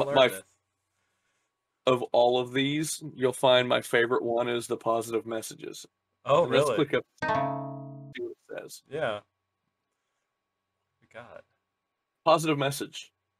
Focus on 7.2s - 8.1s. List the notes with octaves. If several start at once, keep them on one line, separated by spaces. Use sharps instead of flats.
D#4
A3
C#3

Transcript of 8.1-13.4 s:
see what it says. Yeah. We got. Positive message,